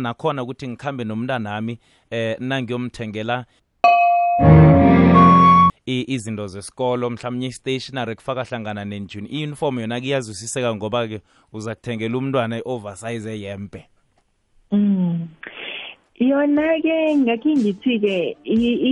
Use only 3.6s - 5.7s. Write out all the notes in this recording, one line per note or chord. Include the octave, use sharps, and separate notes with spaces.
F5
E2 A2 D#3 G3 C#4
F2 C3 G3 A#3
C#6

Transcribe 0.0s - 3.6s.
Nakhona ukuthi ngikhambe nomntwanami eh nangiyomthengela